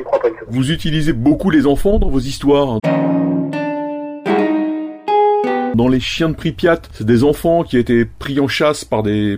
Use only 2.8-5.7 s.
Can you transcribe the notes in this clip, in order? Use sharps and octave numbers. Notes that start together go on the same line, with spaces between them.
A#2 D#3 F3 C#4 D#5
D4
G3 G#3 E4 F#4
D#4
G#4
B3 G4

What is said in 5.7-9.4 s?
Dans les chiens de Pripyat, c'est des enfants qui étaient pris en chasse par des